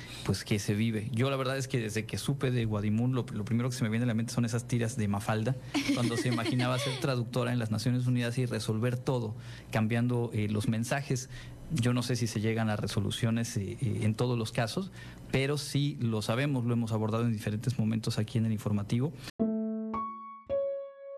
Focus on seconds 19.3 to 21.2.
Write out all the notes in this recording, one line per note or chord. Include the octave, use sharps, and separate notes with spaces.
A3
C#6
C#5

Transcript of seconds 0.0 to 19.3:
pues que se vive. Yo la verdad es que desde que supe de Guadimun, lo, lo primero que se me viene a la mente son esas tiras de Mafalda, cuando se imaginaba ser traductora en las Naciones Unidas y resolver todo, cambiando eh, los mensajes. Yo no sé si se llegan a resoluciones eh, eh, en todos los casos, pero sí lo sabemos, lo hemos abordado en diferentes momentos aquí en el informativo.